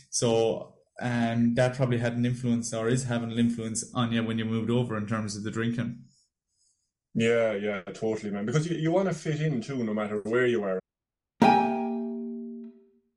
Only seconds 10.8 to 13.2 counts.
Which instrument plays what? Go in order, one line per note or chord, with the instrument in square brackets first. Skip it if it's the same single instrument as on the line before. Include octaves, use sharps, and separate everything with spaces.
[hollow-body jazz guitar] A#3 G4 E5 G5 G#5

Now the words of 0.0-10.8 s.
So, um, that probably had an influence or is having an influence on you when you moved over in terms of the drinking. Yeah, yeah, totally, man. Because you, you want to fit in too, no matter where you are.